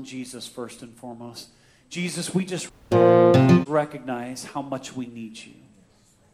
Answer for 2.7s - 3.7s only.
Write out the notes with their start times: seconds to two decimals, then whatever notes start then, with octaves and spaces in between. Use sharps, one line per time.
2.92 A#2 F3
3.34 C3
3.49 F3